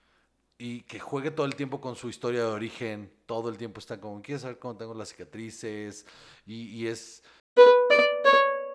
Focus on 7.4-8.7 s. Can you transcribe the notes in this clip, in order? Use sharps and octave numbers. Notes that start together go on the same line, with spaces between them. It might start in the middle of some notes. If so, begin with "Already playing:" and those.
B4
D5
C#5